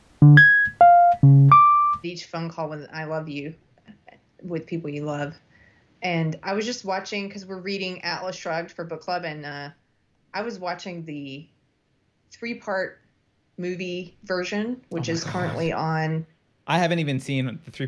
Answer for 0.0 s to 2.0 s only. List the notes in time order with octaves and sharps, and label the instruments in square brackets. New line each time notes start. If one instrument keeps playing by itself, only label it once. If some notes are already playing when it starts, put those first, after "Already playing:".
[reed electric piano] D3
G#6
F5
C#3
D6